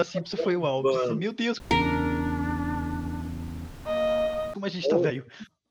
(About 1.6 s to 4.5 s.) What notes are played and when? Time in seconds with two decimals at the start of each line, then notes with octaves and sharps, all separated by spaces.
1.71 E2 C#3 D4 A#4
3.86 A#3 D#5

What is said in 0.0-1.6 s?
Simpson, Simpson foi o álbum. Meu Deus,